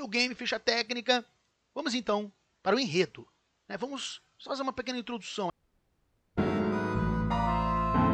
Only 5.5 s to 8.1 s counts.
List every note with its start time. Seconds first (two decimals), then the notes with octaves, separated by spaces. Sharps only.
6.38 G#1 G#2 F#3 A3 A#4 E5 F5
6.72 B4 D#6
6.95 A1 B4
7.30 D5 F5 A#5 B5 D#6
7.47 F4 C5 E5
7.94 F2 A2 F3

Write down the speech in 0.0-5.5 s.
o game, ficha técnica. Vamos então para o enredo. Né? Vamos fazer uma pequena introdução